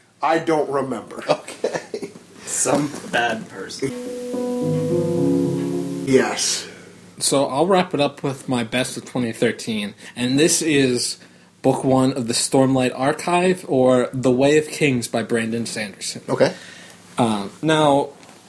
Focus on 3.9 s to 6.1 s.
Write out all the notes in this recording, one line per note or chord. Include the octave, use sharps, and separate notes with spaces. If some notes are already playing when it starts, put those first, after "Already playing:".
Already playing: B3
B3
B3
G#1
F3
C#3
C#3
F4